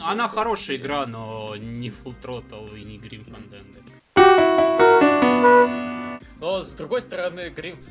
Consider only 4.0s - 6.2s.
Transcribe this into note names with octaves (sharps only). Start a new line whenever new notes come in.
F#4 G4
E4
E4
F#4 A#4
D4
B3
B4